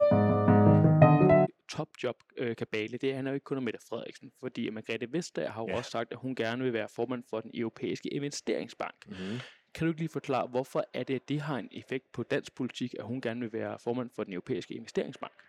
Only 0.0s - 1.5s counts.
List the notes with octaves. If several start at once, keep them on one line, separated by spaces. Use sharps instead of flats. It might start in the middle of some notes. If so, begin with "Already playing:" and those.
Already playing: D5
G#2
G#2
G#2
D#3
D#3
D3 D#5
F#3
E5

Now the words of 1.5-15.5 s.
topjob øh, kabale, det handler jo ikke kun om Mette Frederiksen, fordi Margrethe Vestager har jo ja. også sagt, at hun gerne vil være formand for den europæiske investeringsbank. Mm-hmm. Kan du ikke lige forklare, hvorfor er det, at det har en effekt på dansk politik, at hun gerne vil være formand for den europæiske investeringsbank?